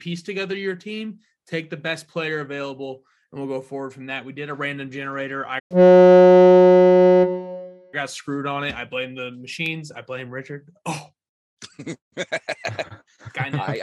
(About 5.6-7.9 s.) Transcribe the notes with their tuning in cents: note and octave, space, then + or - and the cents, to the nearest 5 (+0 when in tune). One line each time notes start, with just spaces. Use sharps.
F#3 -30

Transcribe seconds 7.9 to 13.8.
got screwed on it. I blame the machines. I blame Richard. Oh. I,